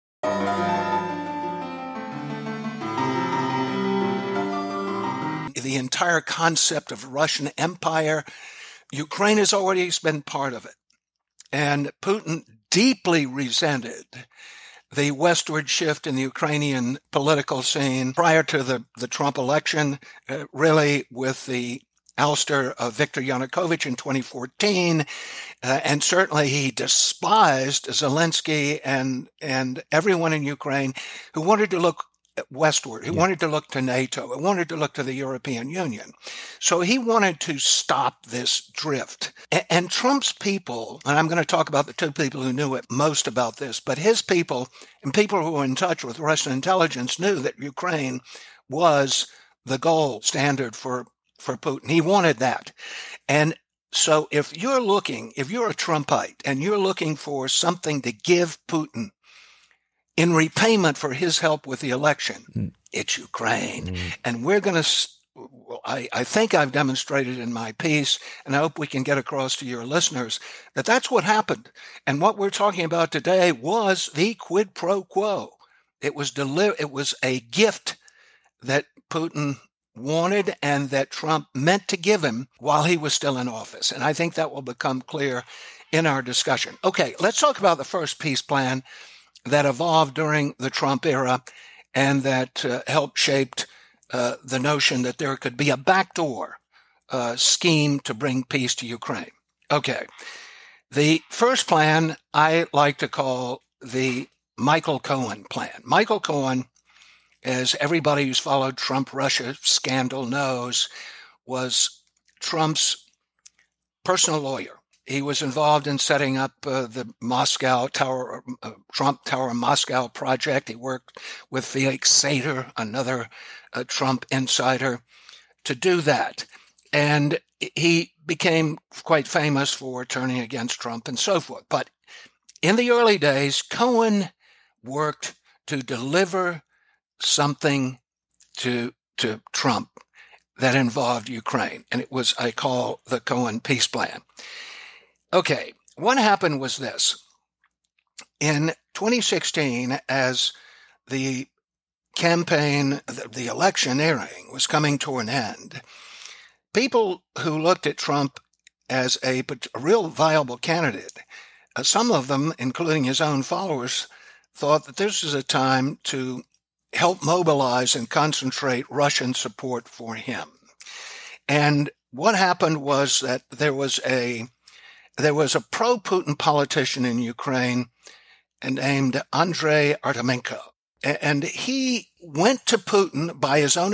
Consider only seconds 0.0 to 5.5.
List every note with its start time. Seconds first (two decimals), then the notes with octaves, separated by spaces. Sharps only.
0.23 G2 D#5
0.40 G2
0.47 F5
0.57 F3
0.69 A5
0.75 G2
0.92 F3 A5
1.09 D4
1.26 D4
1.43 F3
1.61 C4
1.78 C4
1.95 A3
2.12 D3
2.30 A3
2.46 A3
2.64 A3
2.81 A2
2.97 C3 A#5
3.15 F3
3.32 C3 A#5
3.50 C3
3.67 G3
3.84 G3
4.01 A#2
4.18 G3
4.35 D4 F5
4.52 D4 D6
4.70 G3 D6
4.87 A2 C6
5.03 C3 A#5
5.22 D#3